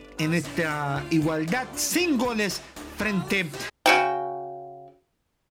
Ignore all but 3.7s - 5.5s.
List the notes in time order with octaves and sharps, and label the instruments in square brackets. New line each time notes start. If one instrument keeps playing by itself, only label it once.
[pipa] C#3 F#4 G5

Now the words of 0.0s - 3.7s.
en esta igualdad sin goles frente